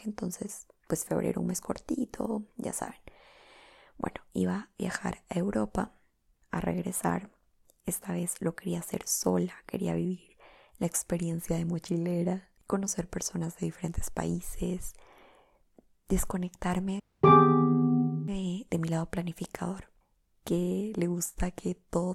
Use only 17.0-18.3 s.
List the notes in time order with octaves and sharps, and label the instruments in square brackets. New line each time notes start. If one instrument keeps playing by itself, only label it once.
[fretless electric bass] D#3 E3 C4 [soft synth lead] B3 [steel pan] G4 G#4 D6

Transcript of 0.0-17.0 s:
entonces pues febrero un mes cortito, ya saben. Bueno, iba a viajar a Europa, a regresar. Esta vez lo quería hacer sola, quería vivir la experiencia de mochilera, conocer personas de diferentes países, desconectarme